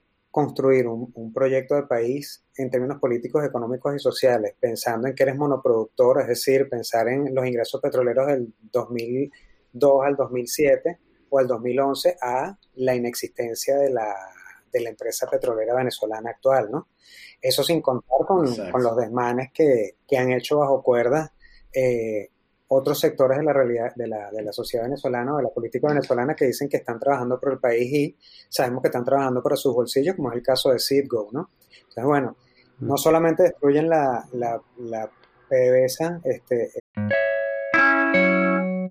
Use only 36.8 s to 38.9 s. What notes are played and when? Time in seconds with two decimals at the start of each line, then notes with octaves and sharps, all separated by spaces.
36.97 G#2
37.11 C#5 E5
37.74 C#4 E4
38.14 F#3 C#5